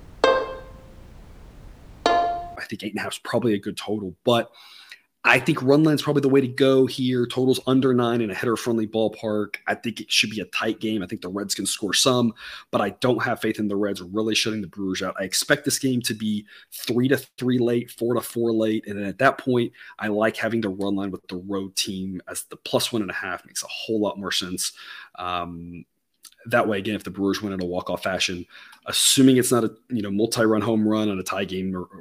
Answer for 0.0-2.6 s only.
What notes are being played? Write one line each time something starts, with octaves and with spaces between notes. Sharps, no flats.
C5
F4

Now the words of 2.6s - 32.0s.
I think eight and a half is probably a good total, but I think run line's probably the way to go here. Totals under nine in a hitter friendly ballpark. I think it should be a tight game. I think the Reds can score some, but I don't have faith in the Reds really shutting the Brewers out. I expect this game to be three to three late, four to four late. And then at that point, I like having the run line with the road team as the plus one and a half makes a whole lot more sense. Um, that way, again, if the Brewers win in a walk-off fashion, assuming it's not a you know multi-run home run on a tie game or, or,